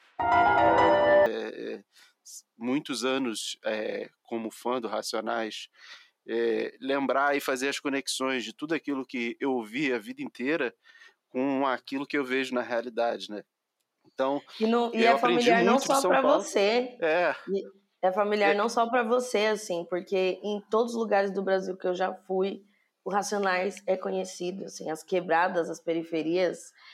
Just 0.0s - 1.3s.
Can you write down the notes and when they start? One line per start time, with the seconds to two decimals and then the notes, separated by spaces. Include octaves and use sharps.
0.19 F5 F#5 A#5
0.32 B5
0.45 G#5
0.57 D5 A#5
0.68 B4
0.78 D5 B5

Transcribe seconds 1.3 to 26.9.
É, muitos anos é, como fã do Racionais, é, lembrar e fazer as conexões de tudo aquilo que eu ouvi a vida inteira com aquilo que eu vejo na realidade, né? Então, e, no, e é familiar não só para você. É. É familiar é. não só para você, assim, porque em todos os lugares do Brasil que eu já fui, o Racionais é conhecido, assim, as quebradas, as periferias,